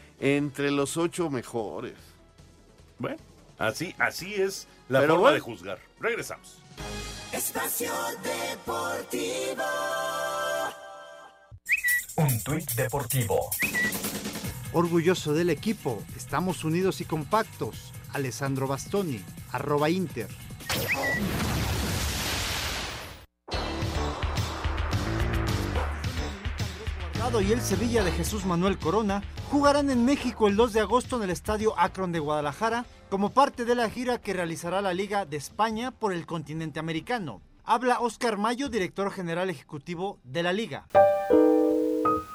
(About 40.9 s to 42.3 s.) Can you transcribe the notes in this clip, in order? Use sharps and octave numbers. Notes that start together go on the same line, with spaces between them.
D5 G5
D#4 A4 B4
D#6